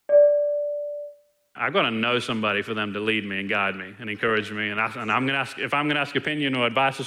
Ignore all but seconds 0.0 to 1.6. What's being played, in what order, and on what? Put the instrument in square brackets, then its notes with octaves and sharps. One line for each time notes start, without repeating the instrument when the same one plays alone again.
[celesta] D5